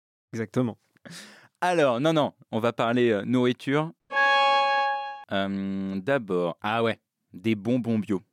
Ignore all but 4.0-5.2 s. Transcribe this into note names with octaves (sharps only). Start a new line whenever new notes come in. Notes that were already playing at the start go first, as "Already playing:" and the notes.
C#5 G#5